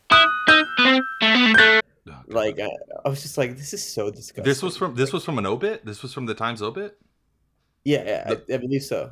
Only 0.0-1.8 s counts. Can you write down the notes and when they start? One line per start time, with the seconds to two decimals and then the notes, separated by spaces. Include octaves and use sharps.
0.11 E4 D#6 F#6
0.48 D#4 E6 G6
0.79 B3
0.85 C4
1.22 A3
1.34 B3
1.46 A3
1.54 G6
1.58 A3 F#6 A6